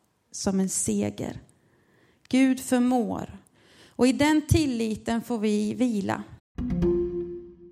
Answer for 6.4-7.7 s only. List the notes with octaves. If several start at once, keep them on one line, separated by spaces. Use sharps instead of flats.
B3
F3
F4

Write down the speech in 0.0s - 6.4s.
som en seger. Gud förmår. Och i den tilliten får vi vila.